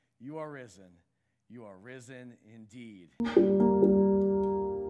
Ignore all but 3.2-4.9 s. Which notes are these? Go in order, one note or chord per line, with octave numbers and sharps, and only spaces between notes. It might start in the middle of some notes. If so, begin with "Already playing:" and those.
Already playing: A#3
G3
A#3
G3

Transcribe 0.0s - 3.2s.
You are risen. You are risen indeed.